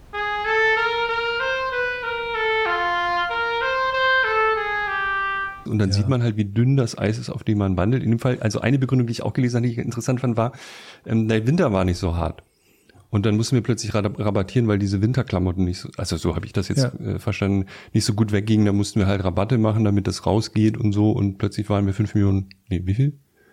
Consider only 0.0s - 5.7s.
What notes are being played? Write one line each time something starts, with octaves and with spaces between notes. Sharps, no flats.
G#4
A4
A#4
A#4
C5
B4
A#4
A4
F4
A#4
C5
C5
A4
G#4
G4